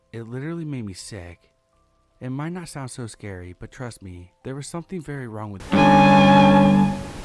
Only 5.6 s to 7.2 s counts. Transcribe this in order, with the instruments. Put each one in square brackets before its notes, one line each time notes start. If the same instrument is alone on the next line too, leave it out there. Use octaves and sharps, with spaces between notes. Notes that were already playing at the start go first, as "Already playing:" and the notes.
[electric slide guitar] G2 D3 [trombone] C#4 [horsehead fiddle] G#5 A5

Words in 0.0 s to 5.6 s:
It literally made me sick. It might not sound so scary, but trust me, there was something very wrong with